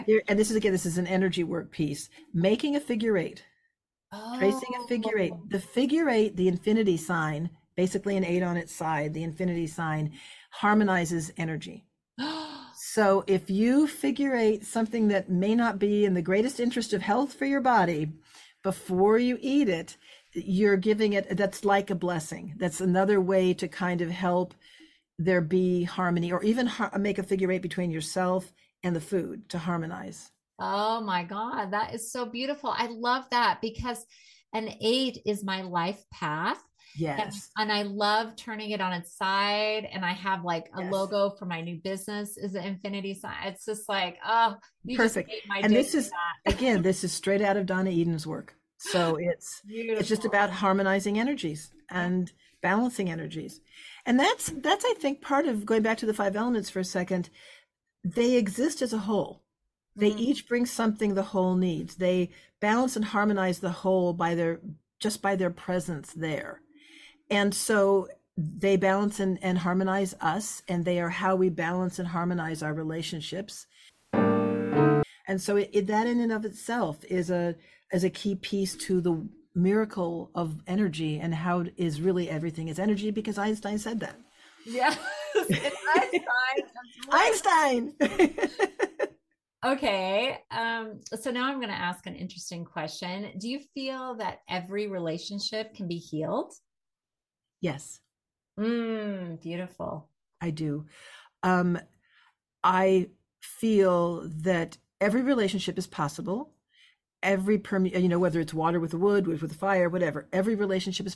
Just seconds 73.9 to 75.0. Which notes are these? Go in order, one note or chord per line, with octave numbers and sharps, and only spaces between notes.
A2 G3 A#3 D4
D3 A3 D#4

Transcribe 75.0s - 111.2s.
And so it, it, that in and of itself is a is a key piece to the miracle of energy and how is really everything is energy because Einstein said that. Yeah. Einstein. Einstein. okay. Um, so now I'm going to ask an interesting question. Do you feel that every relationship can be healed? Yes. Mm, beautiful. I do. Um, I feel that every relationship is possible. Every you know, whether it's water with wood, wood with fire, whatever, every relationship is